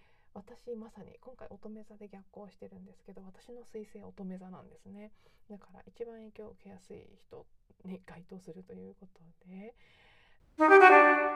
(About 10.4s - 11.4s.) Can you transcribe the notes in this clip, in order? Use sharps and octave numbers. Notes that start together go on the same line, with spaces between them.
D#4
G4
F#4
D4